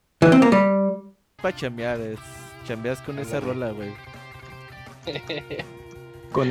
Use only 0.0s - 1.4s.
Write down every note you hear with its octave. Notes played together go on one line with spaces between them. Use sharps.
E3
C4
A#3
G3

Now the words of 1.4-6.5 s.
para chambear, es chambeas con esa rola, güey. con